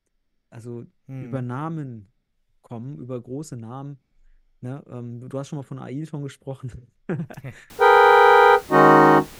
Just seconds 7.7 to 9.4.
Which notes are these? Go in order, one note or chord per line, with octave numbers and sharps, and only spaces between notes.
G#4 A#4 B4 G5
D#3 G#3 C#4 D#4 F#4 D#5